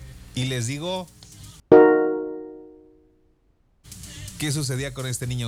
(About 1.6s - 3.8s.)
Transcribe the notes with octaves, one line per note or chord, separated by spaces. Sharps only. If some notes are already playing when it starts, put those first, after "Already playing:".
D#4 F#4 A#4